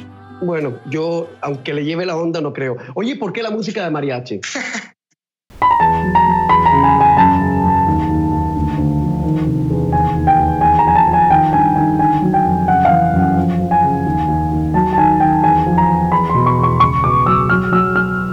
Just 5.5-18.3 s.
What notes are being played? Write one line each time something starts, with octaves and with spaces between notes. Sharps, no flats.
B5
A#5
E2 A5
F#3
A#5
F#3
E2 B5
A#5
C#3
G#5
E2
G#5
F#2 A5
C#3
F#2
D#2
D#2
D#2
D2
D2
F3
D#3
C3
E2
D#2 G#5
D#2
G5
D#2
E2 G#5
A#5
F3 G#5
A5
F3
G#5
D#3 G5
G2 G#5
D#3 G#5
D3 G#5
F#3
G5
F2
C#3 F#5
F5
E3
F#2
F#5
F3
F3
G#5
C#3
D#2
D#2
D#2
F#3 A5
A5
D#3 G#5
D#3 G5
E2 G#5
F3
A#5
E2
E2 B5
B2 C6
C#6
E2
C#6
C#2 C#6
B2 D6
F#3 E6
F#3 F6
F#3 E6
F#3 F6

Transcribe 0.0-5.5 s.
Bueno, yo, aunque le lleve la onda, no creo. Oye, ¿por qué la música de mariachi?